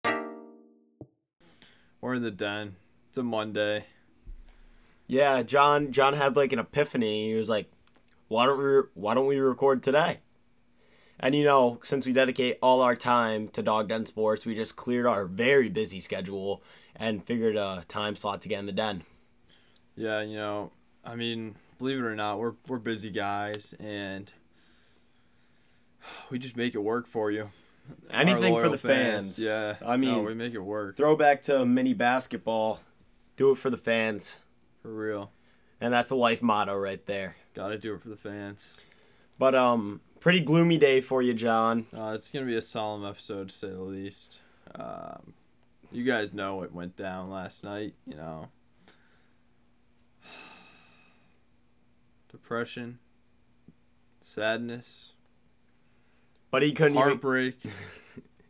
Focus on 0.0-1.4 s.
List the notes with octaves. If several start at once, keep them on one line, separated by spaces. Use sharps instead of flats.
A#3 D4 D#4 G4 A#4 E5